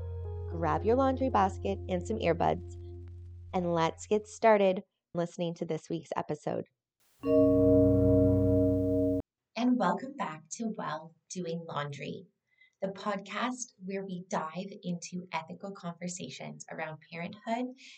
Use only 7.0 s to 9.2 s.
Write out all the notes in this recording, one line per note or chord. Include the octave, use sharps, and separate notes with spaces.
B1 G2 C#4 A#4 D#5